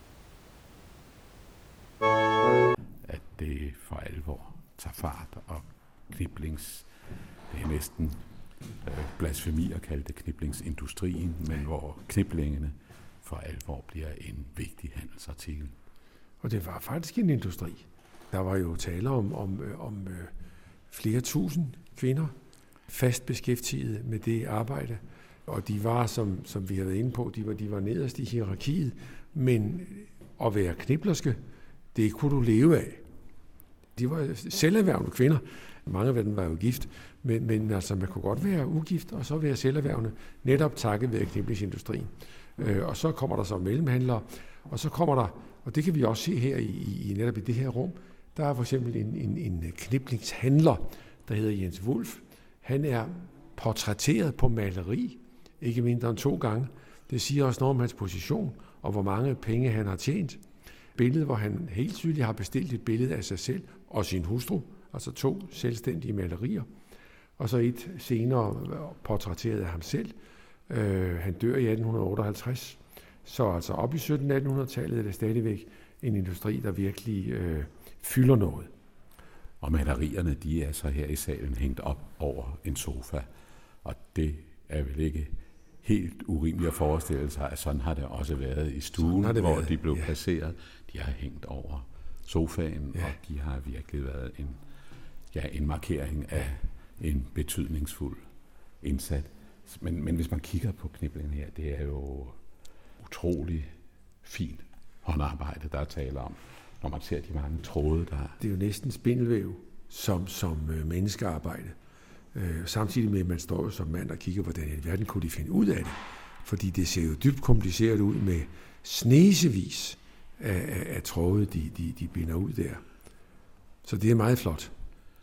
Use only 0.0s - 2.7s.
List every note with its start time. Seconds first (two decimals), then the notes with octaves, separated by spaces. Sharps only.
2.02 A2 A4 C#5 C#6
2.42 B2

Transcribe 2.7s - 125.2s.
at det for alvor tager fart, og kniblings, det er næsten øh, blasfemi at kalde det kniblingsindustrien, men hvor kniblingene for alvor bliver en vigtig handelsartikel. Og det var faktisk en industri. Der var jo tale om, om, øh, om øh, flere tusind kvinder, fast beskæftiget med det arbejde. Og de var, som, som vi har været inde på, de var, de var nederst i hierarkiet. Men at være kniblerske, det kunne du leve af. De var selverhvervende kvinder. Mange af dem var jo gift, men, men altså, man kunne godt være ugift og så være selverhvervende, netop takket ved kniblingsindustrien. Øh, og så kommer der så mellemhandlere, og så kommer der, og det kan vi også se her i, i netop i det her rum, der er for eksempel en, en, en kniblingshandler, der hedder Jens Wolf. Han er portrætteret på maleri, ikke mindre end to gange. Det siger også noget om hans position, og hvor mange penge han har tjent. Billedet, hvor han helt tydeligt har bestilt et billede af sig selv og sin hustru, altså to selvstændige malerier. Og så et senere portrætteret af ham selv. Øh, han dør i 1858. Så altså op i 1700-1800-tallet er det stadigvæk en industri, der virkelig øh, fylder noget. Og malerierne, de er så her i salen hængt op over en sofa. Og det er vel ikke helt urimeligt at forestille sig, at sådan har det også været i stuen, hvor været. de blev ja. placeret. De har hængt over sofaen, ja. og de har virkelig været en, ja, en markering af en betydningsfuld indsat. Men, men hvis man kigger på kniblingen her, det er jo utrolig fint håndarbejde, der er tale om når man ser de mange tråde, der Det er jo næsten spindelvæv som, som øh, menneskearbejde. Øh, samtidig med, at man står jo som mand og kigger, hvordan i verden kunne de finde ud af det. Fordi det ser jo dybt kompliceret ud med snesevis af, af, af tråde, de, de, de binder ud der. Så det er meget flot.